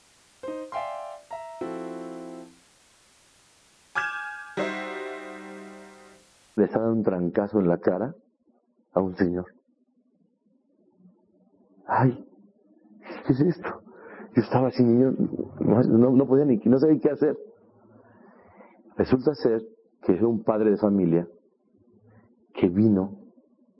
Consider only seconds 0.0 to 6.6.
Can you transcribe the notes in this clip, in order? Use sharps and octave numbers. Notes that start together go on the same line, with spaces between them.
D#4 C5
D5 E5 F5 G5 G#5 C6
E5 A#5
F3 C4 E4 F#4 A4
G#5 D6 F6 G6 G#6 E7
G3 D#4 F#4 C5 E5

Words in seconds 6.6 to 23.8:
le está dando un trancazo en la cara a un señor. Ay, ¿qué es esto? Yo estaba así niño, no, no podía ni, no sabía qué hacer. Resulta ser que es un padre de familia que vino